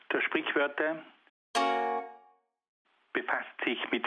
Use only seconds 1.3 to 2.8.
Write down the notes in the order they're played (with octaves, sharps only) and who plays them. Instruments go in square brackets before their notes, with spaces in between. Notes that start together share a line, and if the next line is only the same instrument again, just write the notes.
[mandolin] A#3 C#4 F#4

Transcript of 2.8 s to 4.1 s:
befasst sich mit